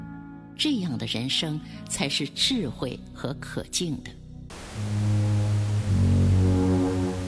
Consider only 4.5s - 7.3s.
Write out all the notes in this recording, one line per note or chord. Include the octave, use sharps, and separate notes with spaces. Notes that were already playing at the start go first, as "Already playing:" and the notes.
G#2
F#1
F#2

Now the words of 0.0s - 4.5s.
这样的人生才是智慧和可敬的，